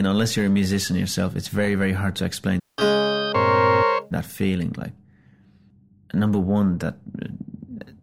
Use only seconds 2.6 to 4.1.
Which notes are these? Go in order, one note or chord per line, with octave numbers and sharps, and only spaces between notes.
C#3 G#3 D#6 G6
G2 A#2 C4 A#4 C5 C#5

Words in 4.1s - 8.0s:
that feeling like number one, that uh,